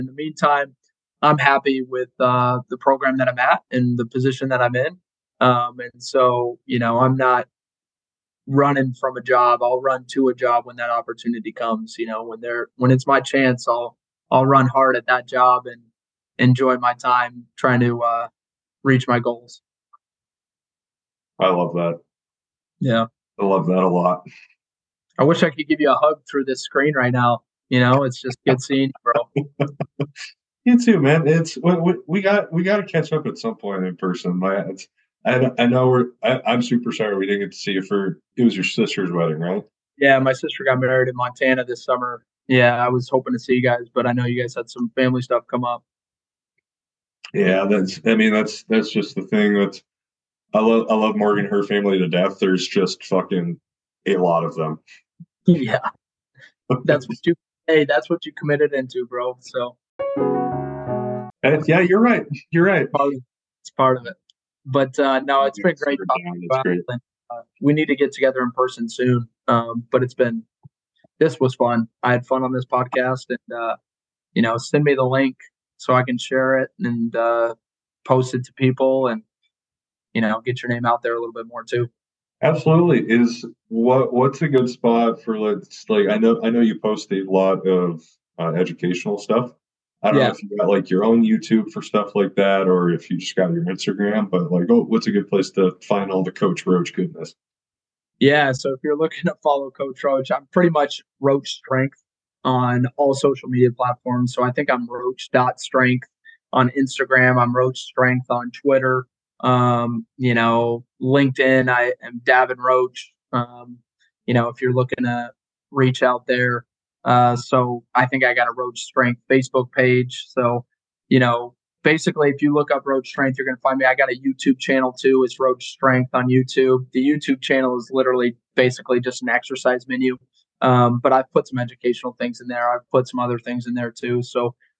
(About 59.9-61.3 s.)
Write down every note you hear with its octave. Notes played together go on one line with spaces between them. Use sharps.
C#5
C#3 F#3 B3 G#4
F#4
C#2
B2 G#3